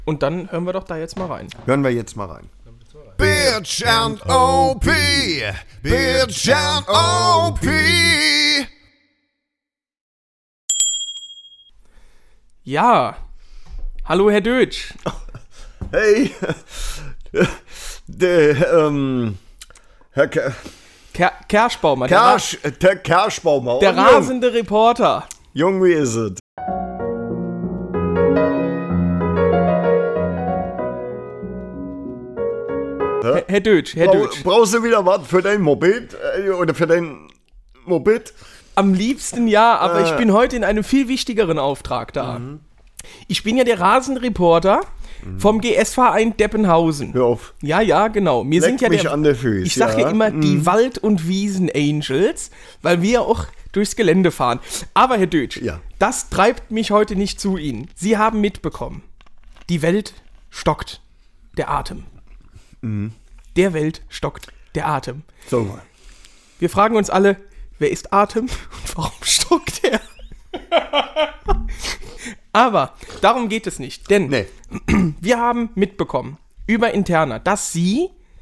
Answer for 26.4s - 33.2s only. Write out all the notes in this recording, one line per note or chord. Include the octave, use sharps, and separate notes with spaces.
F#5
B1 C#5 F5
A#2 A#4 C#5
F3
B1
F2 G#4 B4
A#4 C#5
C#3
B4 D#5
F3
F2
F2 G#4 B4
A#4 C#5
F3 C#5 F5
B4 D#5
G#3 A#4 C#5
F2 B4 D#5
F#5
B1 C#5 F5
B2 B4 D#5
G#3
B1
C#2
B2
G#3 A#4 C#5
C#2 A#4 C#5
G#4 B4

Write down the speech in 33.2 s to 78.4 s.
hä? Herr Deutsch, Herr Brau, Deutsch. brauchst du wieder was für dein Moped? Äh, Oder für dein Moped? Am liebsten ja, aber Äh. ich bin heute in einem viel wichtigeren Auftrag da. Mhm. Ich bin ja der Rasenreporter vom GS-Verein Deppenhausen. Hör auf. Ja, ja, genau. Wir Leck sind ja mich der, an der Füße, Ich sage ja. ja. Mhm. immer die Wald- und Wiesen-Angels, weil wir auch durchs Gelände fahren. Aber Herr Deutsch, Ja. das treibt mich heute nicht zu Ihnen. Sie haben mitbekommen, die Welt stockt. Der Atem. Mhm. Der Welt stockt der Atem. So mal. Wir fragen uns alle, wer ist Atem und warum stockt er? Aber darum geht es nicht, denn Nee. wir haben mitbekommen über Interna, dass Sie